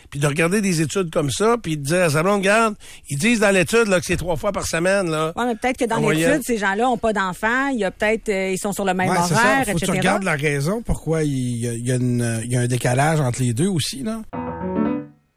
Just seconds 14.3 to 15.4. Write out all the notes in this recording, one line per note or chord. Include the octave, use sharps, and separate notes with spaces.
E2 B3
E2
F#3
D3 A3
B3